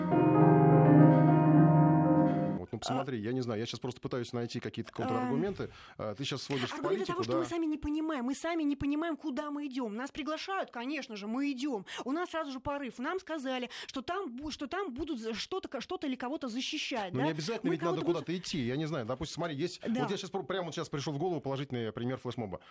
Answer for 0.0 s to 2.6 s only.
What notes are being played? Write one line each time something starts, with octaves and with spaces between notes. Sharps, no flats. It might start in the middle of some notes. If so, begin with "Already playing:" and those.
Already playing: F2 D#4
C3 D#3 F4
G#4
F2 G4
C3 D#3 C4
D4
F2 D#4
D#3 F4
D4
F2 D#4
D#3
C4
G2 D4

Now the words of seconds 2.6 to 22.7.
Вот, ну, посмотри, а... я не знаю, я сейчас просто пытаюсь найти какие-то контраргументы. А... Ты сейчас сводишь в политику, того, что мы сами не понимаем. Мы сами не понимаем, куда мы идем. Нас приглашают, конечно же, мы идем. У нас сразу же порыв. Нам сказали, что там, что там будут что-то что или кого-то защищать. Ну, да? не обязательно Мы ведь надо куда-то будут... идти. Я не знаю, допустим, смотри, есть... Да. Вот я сейчас прямо сейчас пришел в голову положительный пример флешмоба.